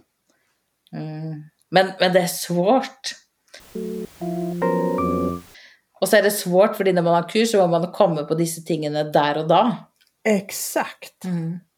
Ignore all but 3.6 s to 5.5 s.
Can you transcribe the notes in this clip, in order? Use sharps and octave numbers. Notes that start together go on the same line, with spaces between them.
F#3 A3
F3 E4 F4
F#3 B3 C#4 A#4 C5 A#5
F2 D6